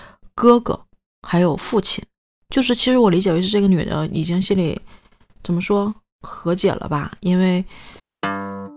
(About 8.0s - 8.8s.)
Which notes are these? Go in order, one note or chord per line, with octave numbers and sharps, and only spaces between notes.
G2